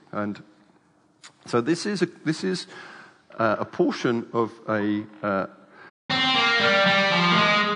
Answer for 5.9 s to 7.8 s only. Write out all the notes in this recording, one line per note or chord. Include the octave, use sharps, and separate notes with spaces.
C4
A#3
G3
G3
F3
A#3
G#3